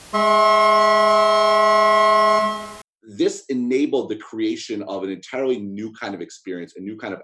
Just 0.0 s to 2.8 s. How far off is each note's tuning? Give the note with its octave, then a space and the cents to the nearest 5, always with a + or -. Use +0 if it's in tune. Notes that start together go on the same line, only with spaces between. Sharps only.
G#3 +0 E5 -25 C6 +40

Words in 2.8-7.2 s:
this enabled the creation of an entirely new kind of experience a new kind of